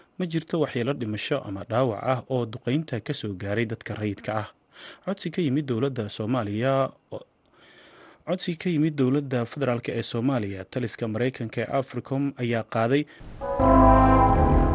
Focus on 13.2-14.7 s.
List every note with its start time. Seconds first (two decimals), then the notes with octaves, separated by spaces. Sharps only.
13.41 B3 G#4 C#5
13.59 G#1 G#3 A#3 C4 E4 G5
14.06 E3 E4
14.29 E1 D2
14.45 F#1 B3